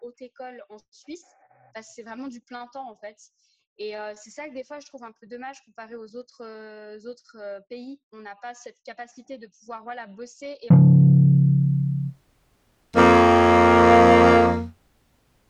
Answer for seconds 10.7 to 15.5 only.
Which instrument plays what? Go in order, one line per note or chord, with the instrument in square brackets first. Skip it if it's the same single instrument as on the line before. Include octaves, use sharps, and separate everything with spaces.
[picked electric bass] C#3 F3
[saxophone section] F2 A#3